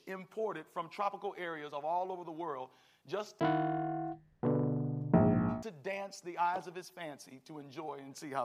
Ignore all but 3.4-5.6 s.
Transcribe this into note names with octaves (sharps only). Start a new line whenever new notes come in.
D#3 E4 F5 F#5
B2 D3 B3
A#1 G#2